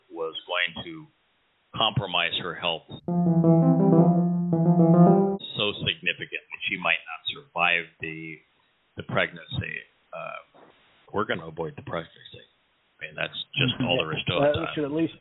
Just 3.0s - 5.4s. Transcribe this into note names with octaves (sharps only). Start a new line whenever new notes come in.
F3
E3
E3
C4
G3
E3
F3
E3
F3
E3
F3
G3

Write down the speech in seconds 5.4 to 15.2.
so significantly she might not survive the the pregnancy, uh, we're going to avoid the pregnancy. I mean, that's just all there is to it. That should at least